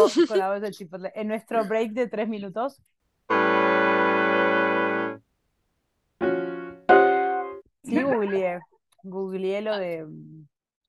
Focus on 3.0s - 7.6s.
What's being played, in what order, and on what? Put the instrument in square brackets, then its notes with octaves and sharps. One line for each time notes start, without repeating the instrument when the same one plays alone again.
[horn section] A2 G3 C#4 B4
[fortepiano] F3 C#4 F#4
[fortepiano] C#4 C5 D#5 [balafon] F4 G4 [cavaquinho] F#5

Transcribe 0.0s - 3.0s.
con la voz del Chipotle, en nuestro break de tres minutos,